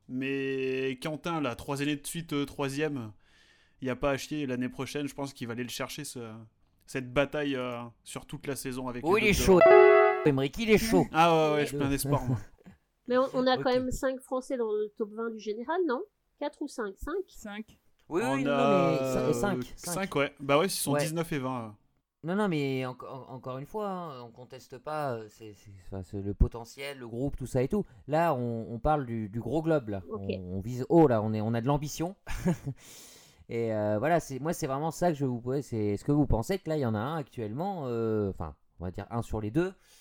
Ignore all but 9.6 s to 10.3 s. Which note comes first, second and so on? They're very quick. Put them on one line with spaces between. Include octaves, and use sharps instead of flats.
E5 F#4 G#4